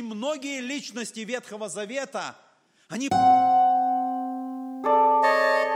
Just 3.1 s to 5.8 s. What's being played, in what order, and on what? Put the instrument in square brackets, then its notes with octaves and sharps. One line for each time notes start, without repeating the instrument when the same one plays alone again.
[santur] C4 [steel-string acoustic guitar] F#5
[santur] G#4 A4 D5
[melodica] C#5 D#5 A5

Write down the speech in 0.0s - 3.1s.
многие личности Ветхого Завета, они